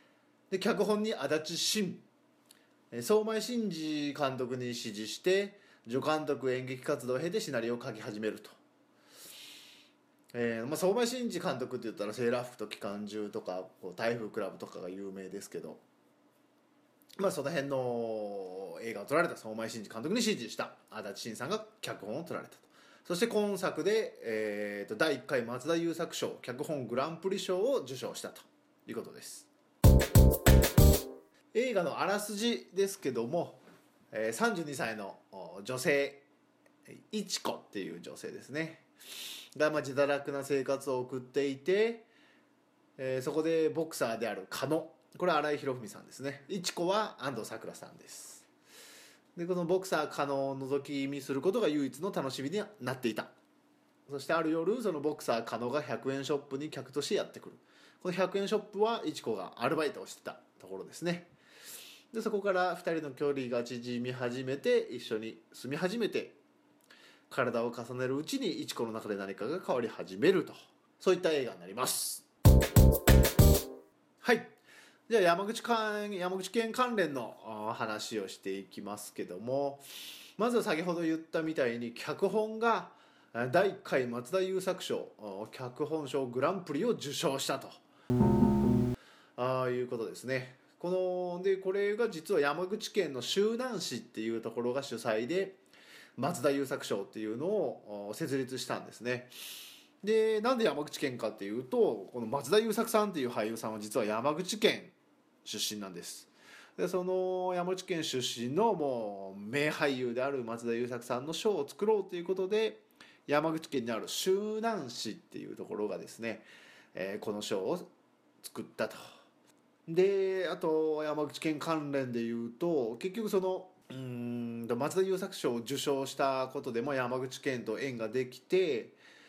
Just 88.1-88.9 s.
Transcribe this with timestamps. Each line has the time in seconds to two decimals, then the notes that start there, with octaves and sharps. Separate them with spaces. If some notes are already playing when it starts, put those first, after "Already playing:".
Already playing: B2
88.20 C#2
88.41 C#2
88.63 B2